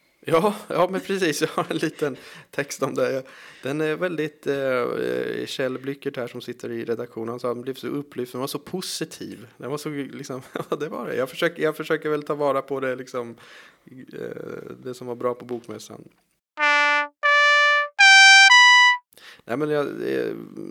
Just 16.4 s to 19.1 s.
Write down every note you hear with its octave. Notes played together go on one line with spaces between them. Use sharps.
D4
D5
G5
B5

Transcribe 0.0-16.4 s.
Ja, ja men precis. Jag har en liten text om det. Den är väldigt, eh, eh Kjell Blyckert här som sitter i redaktionen, alltså, så han blev så upplyft, den var så positiv. Den var så, liksom, ja det var det. Jag försöker, jag försöker väl ta vara på det, liksom, eh, det som var bra på bokmässan.